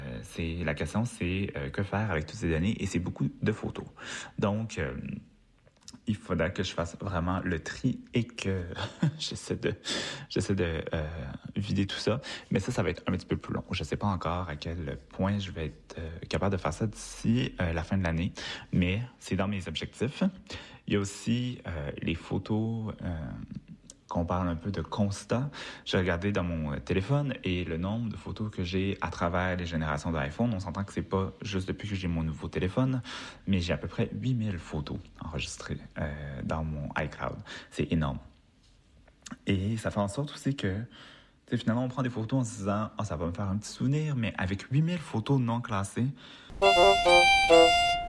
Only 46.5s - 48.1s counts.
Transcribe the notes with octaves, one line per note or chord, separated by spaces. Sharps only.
G3 F5
F3
G3
F3 G5
E3 F5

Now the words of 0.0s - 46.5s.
c'est la question, c'est que faire avec toutes ces données et c'est beaucoup de photos. Donc il faudra que je fasse vraiment le tri et que j'essaie de j'essaie de euh, vider tout ça. Mais ça, ça va être un petit peu plus long. Je ne sais pas encore à quel point je vais être euh, capable de faire ça d'ici euh, la fin de l'année, mais c'est dans mes objectifs. Il y a aussi les photos qu'on parle un peu de constat, j'ai regardé dans mon téléphone et le nombre de photos que j'ai à travers les générations d'iPhone, on s'entend que c'est pas juste depuis que j'ai mon nouveau téléphone, mais j'ai à peu près 8000 photos enregistrées euh, dans mon iCloud. C'est énorme. Et ça fait en sorte aussi que finalement, on prend des photos en se disant, oh, ça va me faire un petit souvenir, mais avec 8000 photos non classées,